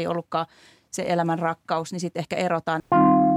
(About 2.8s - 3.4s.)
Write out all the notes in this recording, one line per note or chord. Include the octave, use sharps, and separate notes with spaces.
D#3 G3 C4 D#4 F4